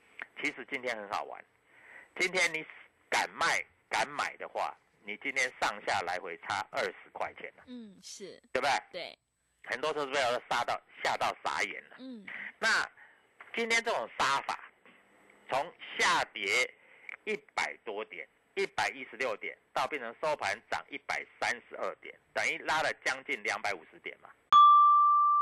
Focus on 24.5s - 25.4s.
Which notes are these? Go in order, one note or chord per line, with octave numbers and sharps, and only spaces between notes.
D6